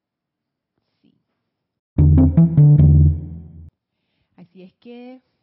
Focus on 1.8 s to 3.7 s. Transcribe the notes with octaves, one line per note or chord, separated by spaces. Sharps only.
E2 D3 D4
C4
E3
D3
E2 D3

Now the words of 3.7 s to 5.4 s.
Así es que